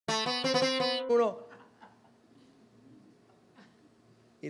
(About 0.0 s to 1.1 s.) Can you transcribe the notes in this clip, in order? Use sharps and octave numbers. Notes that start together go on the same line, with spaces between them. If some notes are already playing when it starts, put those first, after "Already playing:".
A3
B3
C4
B3
C4
B3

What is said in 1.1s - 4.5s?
unos... Y